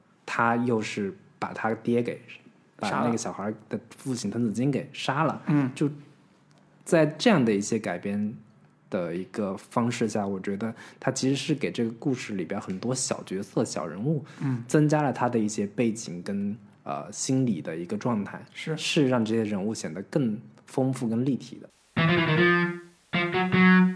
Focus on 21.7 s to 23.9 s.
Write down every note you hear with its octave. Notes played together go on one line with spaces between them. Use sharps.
E3
F3
E3
D#3
F3
F3
F#3
F#3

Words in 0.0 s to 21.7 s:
他又是把他爹给把杀那个小孩的父亲滕子京给杀了，嗯，就在这样的一些改编的一个方式下，我觉得他其实是给这个故事里边很多小角色、小人物，嗯，增加了他的一些背景跟呃心理的一个状态，是。是让这些人物显得更丰富、跟立体的。